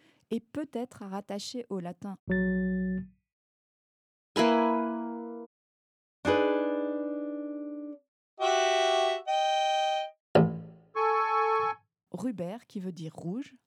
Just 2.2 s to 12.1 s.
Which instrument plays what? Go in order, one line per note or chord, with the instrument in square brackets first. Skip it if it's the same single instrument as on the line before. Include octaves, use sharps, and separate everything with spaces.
[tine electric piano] A#1 F#3 A6
[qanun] A#3 E4 B4 G#5
[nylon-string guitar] D4 D#4 G#4 B4
[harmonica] F#4 G4 E5
D#5 G5
[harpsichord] A1
[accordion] A4 G#5 C#6